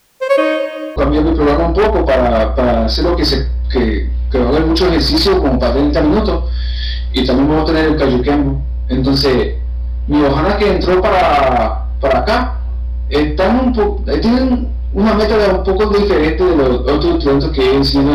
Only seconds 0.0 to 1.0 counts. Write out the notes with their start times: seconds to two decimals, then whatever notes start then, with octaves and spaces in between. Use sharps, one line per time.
0.21 C5
0.29 C#5
0.38 D#4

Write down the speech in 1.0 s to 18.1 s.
cambiar mi programa un poco para, para hacer lo que se, que, que va mucho ejercicio como para 30 minutos. Y también voy a tener el Kayukembo. Entonces, mi ojana que entró para, para acá, están un tienen una método un poco diferente de los otros estudiantes que he enseñado